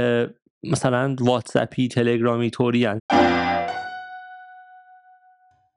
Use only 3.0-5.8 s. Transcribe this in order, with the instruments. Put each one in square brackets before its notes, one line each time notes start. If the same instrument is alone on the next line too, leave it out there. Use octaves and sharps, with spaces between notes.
[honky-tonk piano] F2 F3 B3 D4 F#5 G5
F#5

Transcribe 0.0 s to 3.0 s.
مثلا واتس‌اپی تلگرامی طوری هن.